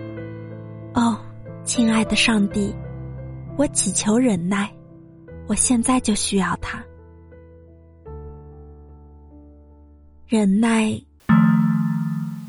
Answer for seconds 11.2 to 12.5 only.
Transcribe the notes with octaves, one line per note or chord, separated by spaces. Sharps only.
D#3 F3 A3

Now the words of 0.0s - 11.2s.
：“哦，亲爱的上帝，我祈求忍耐，我现在就需要它。”忍耐